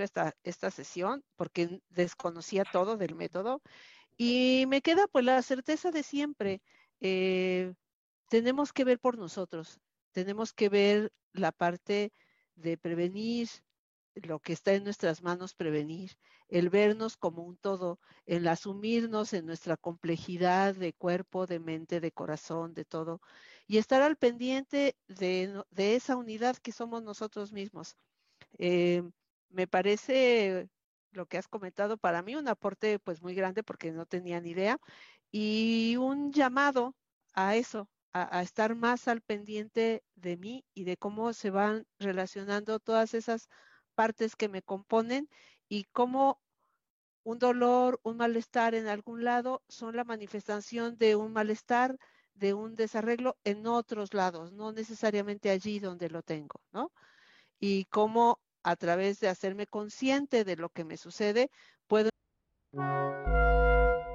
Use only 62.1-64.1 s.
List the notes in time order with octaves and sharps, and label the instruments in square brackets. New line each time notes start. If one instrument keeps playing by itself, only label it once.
[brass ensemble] C#3 F#4
[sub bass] G#1 [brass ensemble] B4 F5